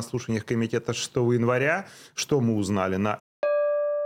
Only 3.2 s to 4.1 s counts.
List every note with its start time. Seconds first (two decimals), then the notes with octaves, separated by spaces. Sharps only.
3.43 D5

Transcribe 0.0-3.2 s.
слушаниях комитета 6 января, что мы узнали на